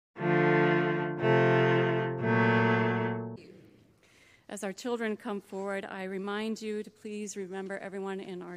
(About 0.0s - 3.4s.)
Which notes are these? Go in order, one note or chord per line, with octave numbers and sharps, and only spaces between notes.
D3 F3 A3
C3 F3 A3
A#2 F#3 A3